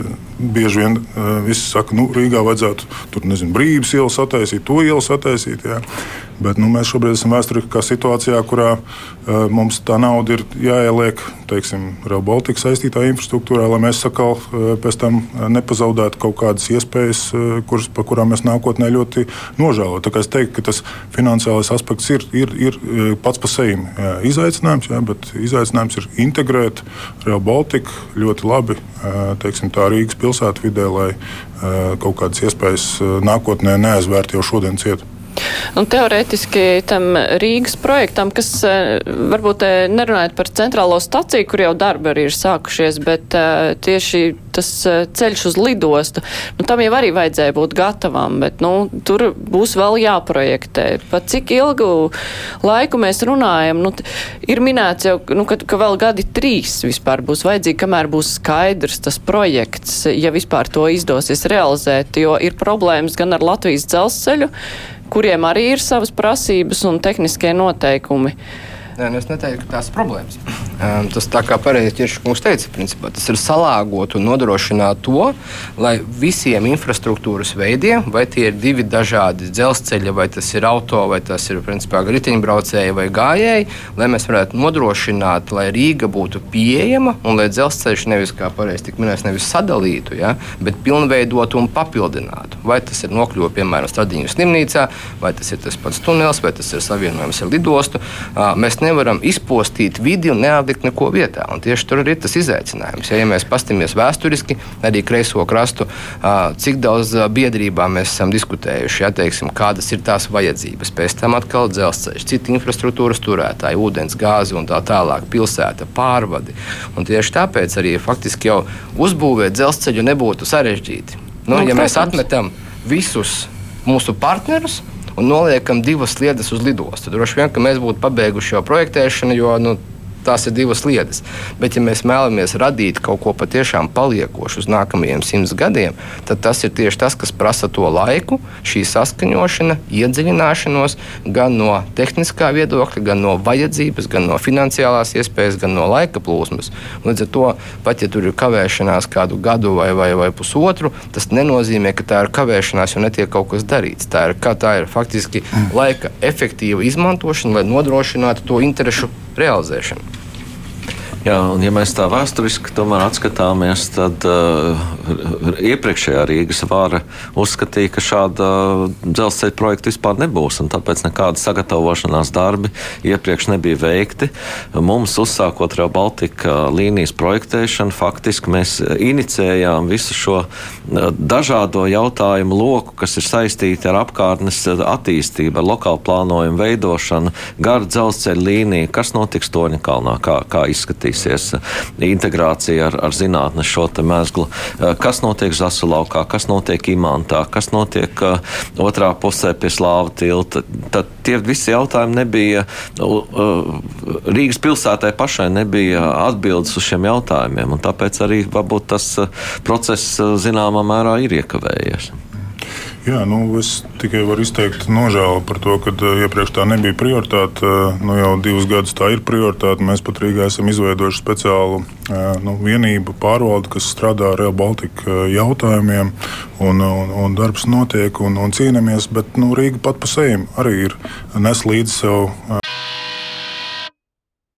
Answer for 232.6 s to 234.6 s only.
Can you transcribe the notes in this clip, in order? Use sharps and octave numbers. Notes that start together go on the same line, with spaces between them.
D#4 B4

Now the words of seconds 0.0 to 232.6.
bieži vien visi saka, ka nu, Rīgā vajadzētu tur nezinu, brīvības ielas attaisīt, to ielas attaisīt. Jā. Bet nu, mēs šobrīd esam vēsturiskā situācijā, kurā uh, mums tā nauda ir jāieliek Rail Baltica saistītā infrastruktūrā, lai mēs sakal, uh, pēc tam nepazaudētu kaut kādas iespējas, uh, kuras, par kurām mēs nākotnē ļoti nožēlojam. Es teiktu, ka tas finansiālais aspekts ir, ir, ir pats par sevi izaicinājums, jā, bet izaicinājums ir integrēt Rail Baltica ļoti labi teiksim, Rīgas pilsētvidē, lai kaut kādas iespējas nākotnē neaizvērt jau šodien cietu. Un teorētiski tam Rīgas projektam, kas eh, varbūt eh, nerunājot par centrālo staciju, kur jau darbi arī ir sākušies, bet uh, tieši tas ceļš uz lidostu, nu, tam jau arī vajadzēja būt gatavam, bet nu, tur būs vēl jāprojektē. Pat cik ilgu laiku mēs runājam, nu, ir minēts jau, nu, ka, ka vēl gadi trīs vispār būs vajadzīgi, kamēr būs skaidrs tas projekts, ja vispār to izdosies realizēt, jo ir problēmas gan ar Latvijas dzelzceļu, kuriem arī ir savas prasības un tehniskie noteikumi. Nē, nu es neteiktu, ka tās ir problēmas. Um, tas tā kā pareizi Čirškungs teica, principā, tas ir salāgot un nodrošināt to, lai visiem infrastruktūras veidiem, vai tie ir divi dažādi dzelzceļi, vai tas ir auto, vai tas ir principā riteņbraucēji vai gājēji, lai mēs varētu nodrošināt, lai Rīga būtu pieejama un lai dzelzceļš nevis, kā pareizi tik minēts, nevis sadalītu, ja, bet pilnveidotu un papildinātu. Vai tas ir nokļuva, piemēram, Stradiņu slimnīcā, vai tas ir tas pats tunels, vai tas ir savienojums ar lidostu. Mēs nevaram izpostīt vidi un neatlikt neko vietā. Un tieši tur ir tas izaicinājums. Ja, ja mēs paskatāmies vēsturiski, arī kreiso krastu, cik daudz biedrībā mēs esam diskutējuši, ja, teiksim, kādas ir tās vajadzības. Pēc tam atkal dzelzceļš, citi infrastruktūras turētāji, ūdens, gāzi un tā tālāk, pilsēta, pārvadi. Un tieši tāpēc arī faktiski jau uzbūvēt dzelzceļu nebūtu sarežģīti. Nu, nu, ja protams. mēs atmetam visus mūsu partnerus, un noliekam divas sliedes uz lidostu. Droši vien, ka mēs būtu pabeiguši šo projektēšanu, jo nu, tās ir divas lietas. Bet, ja mēs vēlamies radīt kaut ko patiešām paliekošu uz nākamajiem simts gadiem, tad tas ir tieši tas, kas prasa to laiku, šī saskaņošana, iedziļināšanos gan no tehniskā viedokļa, gan no vajadzības, gan no finansiālās iespējas, gan no laika plūsmas. Līdz ar to, pat ja tur ir kavēšanās kādu gadu vai, vai, vai pusotru, tas nenozīmē, ka tā ir kavēšanās, jo netiek kaut kas darīts. Tā ir, tā ir faktiski laika efektīva izmantošana, lai nodrošinātu to interesu realizēšanu. Jā, un ja mēs tā vēsturiski atskatāmies, tad uh, iepriekšējā Rīgas vāra uzskatīja, ka šāda dzelzceļa projekta vispār nebūs, un tāpēc nekāda sagatavošanās darbi iepriekš nebija veikti. Mums uzsākot Real Baltica līnijas projektēšanu, faktiski mēs inicējām visu šo uh, dažādo jautājumu loku, kas ir saistīti ar apkārtnes attīstību, ar lokālu plānojumu veidošanu, garu dzelzceļa līniju, kas notiks Toņakalnā, kā, kā izskatīs izskatīsies integrācija ar, ar zinātnes šo mēslu. Eh, kas notiek Zasu laukā, kas notiek Imantā, kas notiek uh, otrā pusē pie Slāva tilta. Tad tie visi jautājumi nebija, Rīgas pilsētai pašai nebija atbildes uz šiem jautājumiem, un tāpēc arī varbūt tas process zināmā mērā ir iekavējies. Jā, nu, es tikai varu izteikt nožēlu par to, ka uh, iepriekš tā nebija prioritāte. Uh, nu, jau divus gadus tā ir prioritāte. Mēs pat Rīgā esam izveidojuši speciālu uh, nu, vienību pārvaldi, kas strādā ar Real Baltica jautājumiem. Un, un, un darbs notiek un, un cīnāmies, bet nu, Rīga pat pa sevi arī ir nes līdzi sev